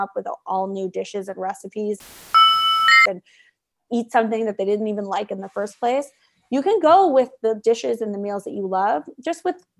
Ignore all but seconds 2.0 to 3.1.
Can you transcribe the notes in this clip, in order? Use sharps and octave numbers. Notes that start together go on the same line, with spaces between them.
E6
A#6 C7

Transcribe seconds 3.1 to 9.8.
And eat something that they didn't even like in the first place you can go with the dishes and the meals that you love just with